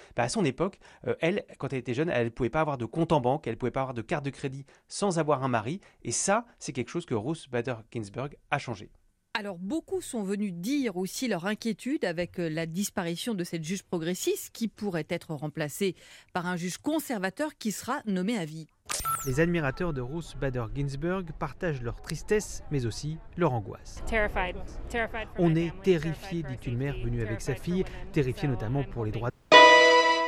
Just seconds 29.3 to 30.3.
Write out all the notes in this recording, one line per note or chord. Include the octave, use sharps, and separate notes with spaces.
E4 B4 D#5 B5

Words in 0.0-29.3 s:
bah, à son époque, euh, elle, quand elle était jeune, elle ne pouvait pas avoir de compte en banque, elle ne pouvait pas avoir de carte de crédit sans avoir un mari. Et ça, c'est quelque chose que Ruth Bader Ginsburg a changé. Alors beaucoup sont venus dire aussi leur inquiétude avec euh, la disparition de cette juge progressiste qui pourrait être remplacée par un juge conservateur qui sera nommé à vie. Les admirateurs de Ruth Bader Ginsburg partagent leur tristesse, mais aussi leur angoisse. On est terrifié, dit une mère venue avec sa fille, terrifiée notamment pour les droits